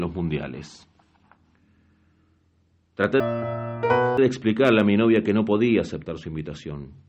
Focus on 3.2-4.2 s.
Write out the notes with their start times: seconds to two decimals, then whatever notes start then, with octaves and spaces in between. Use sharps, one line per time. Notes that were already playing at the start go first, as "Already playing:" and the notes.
Already playing: A#2 D5 E5
3.42 A#2
3.83 A#4
3.90 B2 B4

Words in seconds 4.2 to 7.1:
de explicarle a mi novia que no podía aceptar su invitación,